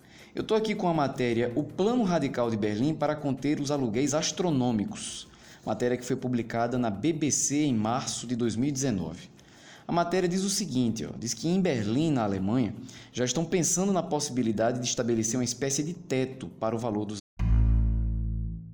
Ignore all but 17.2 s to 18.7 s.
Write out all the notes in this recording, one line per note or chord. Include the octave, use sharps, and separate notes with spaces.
A1